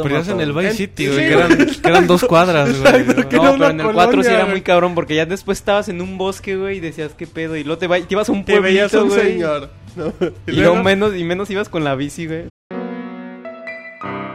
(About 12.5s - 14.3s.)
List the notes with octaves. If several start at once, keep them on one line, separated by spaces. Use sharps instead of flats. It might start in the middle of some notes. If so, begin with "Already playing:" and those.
F#3 A#3 B3
E5
B6 D7
C2 G2 D#6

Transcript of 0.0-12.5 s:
perdías en mapa, el güey. Vice City, En- güey, sí, que güey. eran, que eran dos cuadras, güey. No, pero en el 4 sí era güey. muy cabrón porque ya después estabas en un bosque, güey, y decías qué pedo. Y luego te, va- te ibas a un Te veías pueblito, un güey. señor. ¿No? Y luego menos, y menos ibas con la bici, güey.